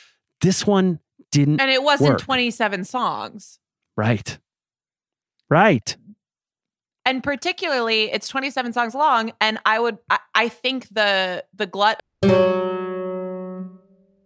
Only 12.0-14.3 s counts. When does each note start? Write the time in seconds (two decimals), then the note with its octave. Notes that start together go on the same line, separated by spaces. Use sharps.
12.23 G3
12.29 F#3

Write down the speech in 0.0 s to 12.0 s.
This one didn't. And it wasn't work. 27 songs. Right. Right. and particularly it's 27 songs long and i would I, I think the the glut